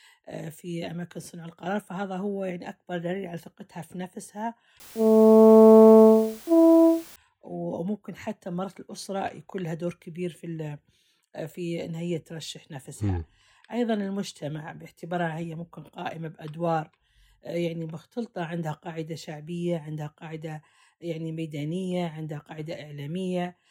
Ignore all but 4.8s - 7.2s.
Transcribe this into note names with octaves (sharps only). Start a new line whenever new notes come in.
A3
E4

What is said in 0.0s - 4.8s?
آه، في أماكن صنع القرار. فهذا هو يعني أكبر دليل على ثقتها في نفسها.